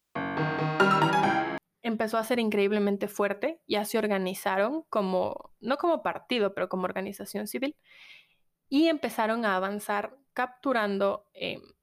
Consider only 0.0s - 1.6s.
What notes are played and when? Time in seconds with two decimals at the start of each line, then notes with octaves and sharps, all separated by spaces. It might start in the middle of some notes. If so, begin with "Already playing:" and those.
0.15 F#1
0.37 D#3
0.58 D#3
0.80 G3 F6
0.91 E6
1.01 E3 A#5
1.13 G#5
1.23 C#2 G5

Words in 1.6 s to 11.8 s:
empezó a ser increíblemente fuerte, ya se organizaron como, no como partido, pero como organización civil, y empezaron a avanzar capturando em,